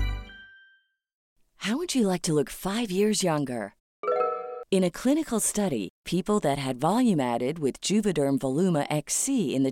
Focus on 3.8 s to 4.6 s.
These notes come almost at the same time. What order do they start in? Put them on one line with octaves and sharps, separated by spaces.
G#4 B4 D#5 F#5 A#4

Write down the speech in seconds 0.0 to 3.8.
How would you like to look 5 years younger?